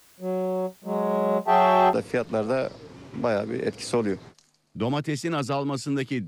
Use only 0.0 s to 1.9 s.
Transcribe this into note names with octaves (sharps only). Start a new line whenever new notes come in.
F#3
F#3 G#3
F#3 F#4 G#4 E5 G5 A5